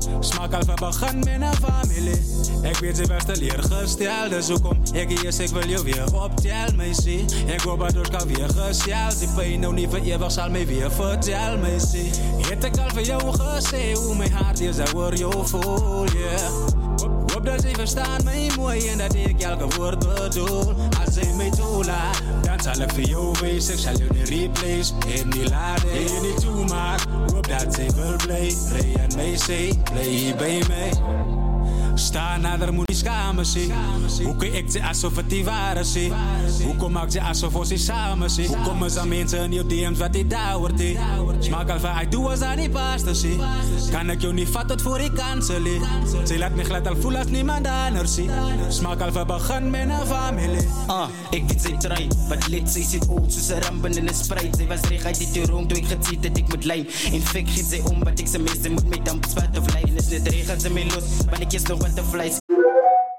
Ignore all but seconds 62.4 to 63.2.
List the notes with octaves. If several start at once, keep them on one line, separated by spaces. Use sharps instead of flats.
F4
B4
G5
C5
F#5